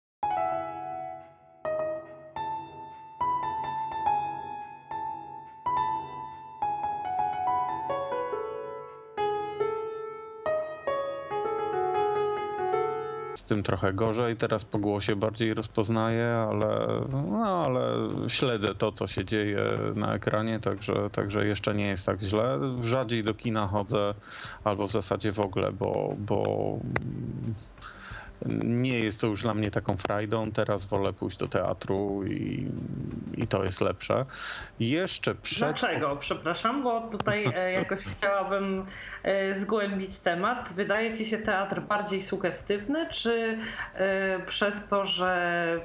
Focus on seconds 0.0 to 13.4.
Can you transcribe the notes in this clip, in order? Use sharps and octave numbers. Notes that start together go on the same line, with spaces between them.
G#5
F#5
E5
E5
D#5
D#5
A5
B5
A5
A5
A5
G#5
A5
B5
A5
G#5
G#5
F#5
G#5
F#5
B5
A5
C#5
B4
A4
G#4
A4
D#5
C#5
G#4
A4
G#4
F#4
G#4
G#4
G#4
F#4
A4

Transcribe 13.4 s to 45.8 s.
z tym trochę gorzej. Teraz po głosie bardziej rozpoznaję, ale, no, ale śledzę to, co się dzieje na ekranie, także, także jeszcze nie jest tak źle. Rzadziej do kina chodzę, albo w zasadzie w ogóle, bo, bo nie jest to już dla mnie taką frajdą. Teraz wolę pójść do teatru i, i to jest lepsze. Jeszcze przed... Dlaczego? Przepraszam, bo tutaj e, jakoś chciałabym e, zgłębić temat. Wydaje ci się teatr bardziej sugestywny, czy e, przez to, że